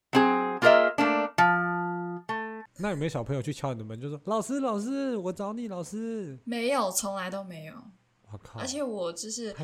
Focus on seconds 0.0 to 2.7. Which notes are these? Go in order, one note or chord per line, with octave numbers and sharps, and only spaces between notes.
F#3 C4 G#4
A#3 F4 G#4 A#4 D#5 E5
A3 A#3 D4
F3
A3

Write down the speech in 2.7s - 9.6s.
那有没有小朋友去敲你的门，就说老师老师，我找你老师？没有，从来都没有。我靠！而且我就是